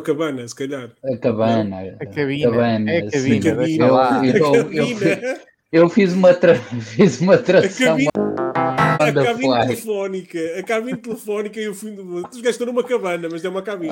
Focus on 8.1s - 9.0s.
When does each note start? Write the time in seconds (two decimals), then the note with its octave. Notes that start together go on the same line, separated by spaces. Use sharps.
8.15 G#1 G#3
8.37 C3 F4
8.55 C3 E3 G5
8.78 C#2 C3 D#3 A3 C4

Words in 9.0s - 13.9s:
a cabine telefónica. A cabine telefónica e o fim do mundo. Tu gastou numa cabana, mas é uma cabine.